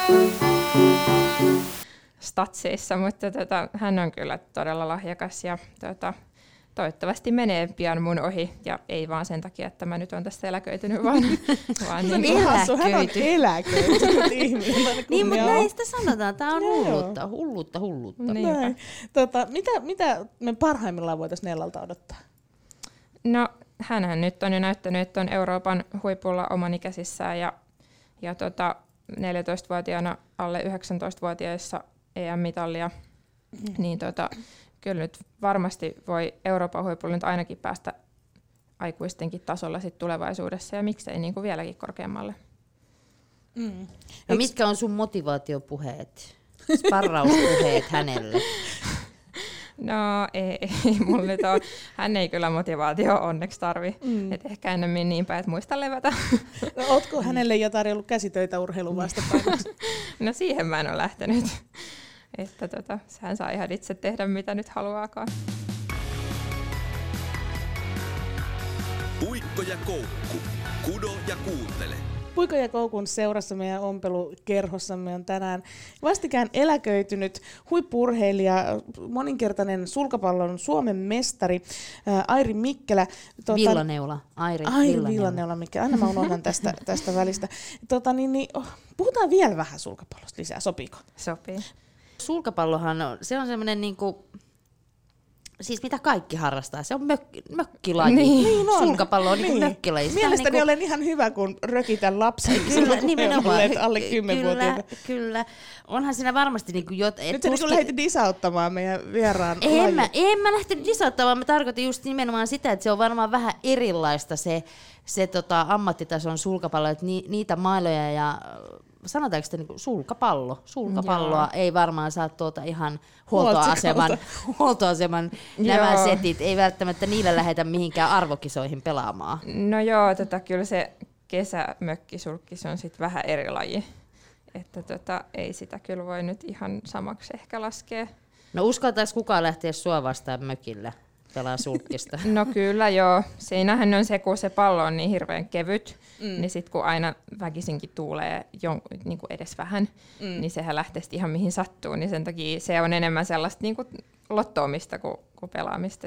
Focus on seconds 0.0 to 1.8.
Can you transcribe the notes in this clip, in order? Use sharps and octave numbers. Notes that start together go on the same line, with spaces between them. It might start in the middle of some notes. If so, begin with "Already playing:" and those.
Already playing: F#4
F#3 A3
C#2 D4
C#3 F#3
C#2
C#3 F#3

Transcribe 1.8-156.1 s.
statseissa, mutta tota, hän on kyllä todella lahjakas ja tota, toivottavasti menee pian mun ohi ja ei vaan sen takia, että mä nyt on tässä eläköitynyt, vaan, vaan niin, niin. Hassu, hän on Eläköity. eläköitynyt ihminen. Niin, mutta näistä sanotaan, tämä on hullutta, hullutta, hullutta. Näin. Tota, mitä, mitä me parhaimmillaan voitaisiin Nellalta odottaa? No, hänhän nyt on jo näyttänyt, että on Euroopan huipulla omanikäisissään ja, ja tota, 14-vuotiaana alle 19-vuotiaissa EM-mitallia, niin tota, kyllä nyt varmasti voi Euroopan huipulla nyt ainakin päästä aikuistenkin tasolla sit tulevaisuudessa ja miksei niin kuin vieläkin korkeammalle. Mm. No mitkä on sun motivaatiopuheet, sparrauspuheet hänelle? No ei, ei mulla nyt ole. Hän ei kyllä motivaatio onneksi tarvi. Mm. Et ehkä ennemmin niin päin, että muista levätä. No, ootko hänelle jo tarjollut käsitöitä urheilun vastapainoksi? No siihen mä en ole lähtenyt. Että tota, hän saa ihan itse tehdä mitä nyt haluaakaan. Puikko ja koukku. Kudo ja kuuntele. Puiko ja Koukun seurassa meidän ompelukerhossamme on tänään vastikään eläköitynyt huippurheilija, moninkertainen sulkapallon Suomen mestari ää, Airi Mikkelä. Tota, Villaneula, Airi, Ai Villaneula. Villaneula, mikä aina mä unohdan tästä, tästä välistä. Tota, niin, niin, oh, puhutaan vielä vähän sulkapallosta lisää, sopiiko? Sopii. Sulkapallohan on, se on semmoinen niinku, siis mitä kaikki harrastaa, se on mök, mökkilaji. Niin. Niin on. Sulkapallo on niin. Niin. mökkilaji. Sitä Mielestäni niinku- olen ihan hyvä, kun rökitän lapsia. Kyllä, nimenomaan. Alle Ky- 10 kyllä, kyllä. Onhan siinä varmasti niinku jot, et Nyt sä niin lähdit disauttamaan meidän vieraan en mä, en mä lähtenyt disauttamaan, mä tarkoitin just nimenomaan sitä, että se on varmaan vähän erilaista se, se tota, ammattitason sulkapallo, että ni, niitä mailoja ja sanotaanko sitä niin sulkapallo, sulkapalloa Joo. ei varmaan saa tuota ihan huoltoaseman, huoltoaseman nämä Joo. setit, ei välttämättä niillä lähetä mihinkään arvokisoihin pelaamaan. No joo, tota, kyllä se kesämökkisulkki, se on sitten vähän eri laji. Että tota, ei sitä kyllä voi nyt ihan samaksi ehkä laskea. No uskaltaisi kukaan lähteä sua vastaan mökillä pelaa sulkkista? No kyllä joo. Siinähän on se, kun se pallo on niin hirveän kevyt, mm. niin sitten kun aina väkisinkin tuulee jon, niin kuin edes vähän, mm. niin sehän lähtee ihan mihin sattuu. Niin sen takia se on enemmän sellaista niin kuin lottoomista kuin, kuin pelaamista.